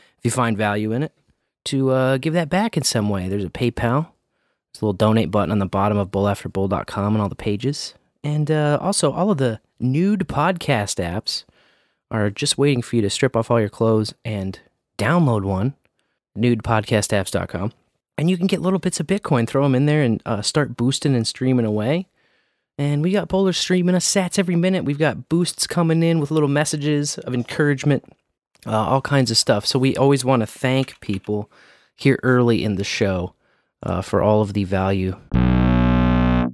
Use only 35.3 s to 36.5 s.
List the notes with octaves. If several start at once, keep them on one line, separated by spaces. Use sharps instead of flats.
B1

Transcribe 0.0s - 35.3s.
if you find value in it to uh, give that back in some way. There's a PayPal, there's a little donate button on the bottom of bowlafterbowl.com and all the pages, and uh, also all of the nude podcast apps are just waiting for you to strip off all your clothes and download one, nudepodcastapps.com. And you can get little bits of Bitcoin, throw them in there, and uh, start boosting and streaming away. And we got bowlers streaming us sats every minute. We've got boosts coming in with little messages of encouragement, uh, all kinds of stuff. So we always want to thank people here early in the show uh, for all of the value